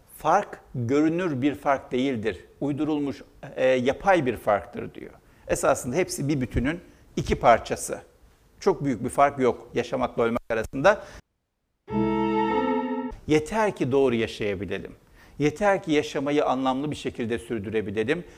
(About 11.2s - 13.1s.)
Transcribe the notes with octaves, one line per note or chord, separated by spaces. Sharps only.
C2 G#3 E4 A4 A#5
B3 C4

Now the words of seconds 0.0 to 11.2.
fark görünür bir fark değildir. Uydurulmuş e, yapay bir farktır diyor. Esasında hepsi bir bütünün iki parçası. Çok büyük bir fark yok yaşamakla ölmek arasında.